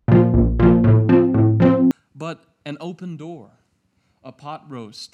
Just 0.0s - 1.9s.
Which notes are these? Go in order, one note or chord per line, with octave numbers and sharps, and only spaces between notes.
A#2 F3
A#1
A#2 F3
A2
F3 C4
A2
F3 C4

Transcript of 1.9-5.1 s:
but an open door, a pot roast,